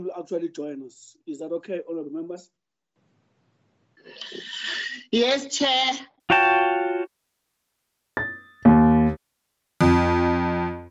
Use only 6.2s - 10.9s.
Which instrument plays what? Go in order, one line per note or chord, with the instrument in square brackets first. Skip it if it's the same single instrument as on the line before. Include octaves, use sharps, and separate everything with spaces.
[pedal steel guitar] F4 F#4 C#5 G5 A5
[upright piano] A6
D#2
[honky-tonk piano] F2